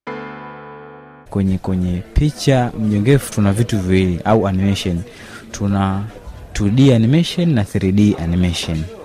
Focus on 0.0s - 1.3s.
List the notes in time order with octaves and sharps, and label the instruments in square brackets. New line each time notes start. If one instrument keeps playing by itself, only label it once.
[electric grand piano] D2 B3 A4 B4 B5 C7